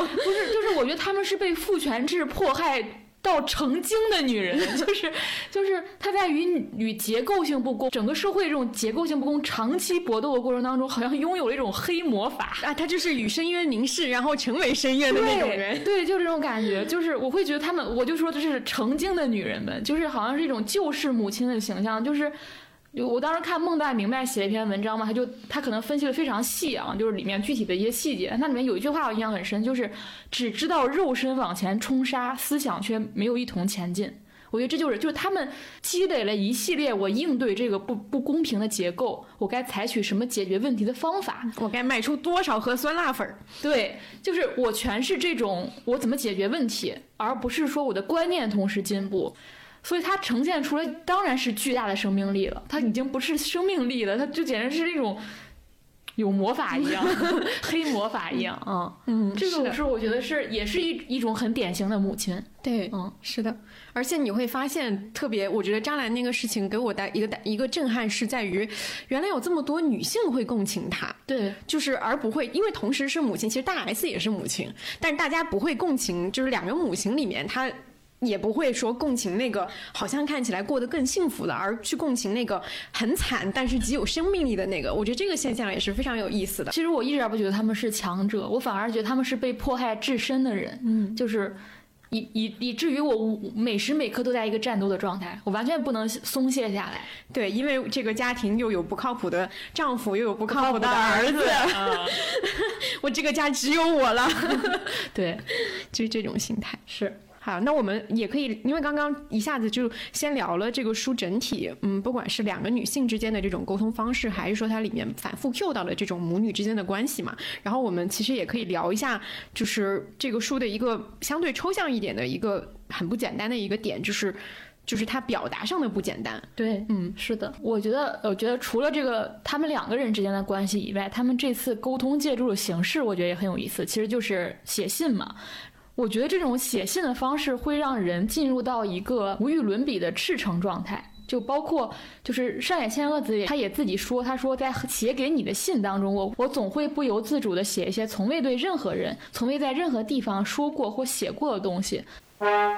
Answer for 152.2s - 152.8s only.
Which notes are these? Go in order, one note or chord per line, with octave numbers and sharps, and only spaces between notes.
G#3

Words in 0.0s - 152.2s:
不是，就是我觉得他们是被父权制迫害。到成精的女人， 就是就是她在与与结构性不公、整个社会这种结构性不公长期搏斗的过程当中，好像拥有了一种黑魔法啊！她就是与深渊凝视，然后成为深渊的那种人。对，就这种感觉，就是我会觉得他们，我就说这是成精的女人们，就是好像是一种救世母亲的形象，就是。我当时看孟代明白写了一篇文章嘛，他就他可能分析的非常细啊，就是里面具体的一些细节。那里面有一句话我印象很深，就是只知道肉身往前冲杀，思想却没有一同前进。我觉得这就是就是他们积累了一系列我应对这个不不公平的结构，我该采取什么解决问题的方法，我该卖出多少盒酸辣粉儿。对，就是我全是这种我怎么解决问题，而不是说我的观念同时进步。所以它呈现出来当然是巨大的生命力了，它已经不是生命力了，它就简直是那种有魔法一样，黑魔法一样啊！嗯，这个是我觉得是也是一一种很典型的母亲。对，嗯，是的。而且你会发现，特别我觉得张兰那个事情给我带一个一个震撼是在于，原来有这么多女性会共情她。对，就是而不会因为同时是母亲，其实大 S 也是母亲，但是大家不会共情，就是两个母亲里面她。也不会说共情那个好像看起来过得更幸福的，而去共情那个很惨但是极有生命力的那个。我觉得这个现象也是非常有意思的。其实我一点不觉得他们是强者，我反而觉得他们是被迫害至深的人。嗯，就是以以以至于我每时每刻都在一个战斗的状态，我完全不能松懈下来。对，因为这个家庭又有不靠谱的丈夫，又有不靠谱的儿子，我这个家只有我了。对，就是这种心态是。好，那我们也可以，因为刚刚一下子就先聊了这个书整体，嗯，不管是两个女性之间的这种沟通方式，还是说它里面反复 Q 到的这种母女之间的关系嘛，然后我们其实也可以聊一下，就是这个书的一个相对抽象一点的一个。很不简单的一个点，就是就是他表达上的不简单。对，嗯，是的，我觉得，我觉得除了这个他们两个人之间的关系以外，他们这次沟通借助的形式，我觉得也很有意思，其实就是写信嘛。我觉得这种写信的方式会让人进入到一个无与伦比的赤诚状态。就包括就是上野千鹤子，他也自己说，他说在写给你的信当中，我我总会不由自主的写一些从未对任何人、从未在任何地方说过或写过的东西，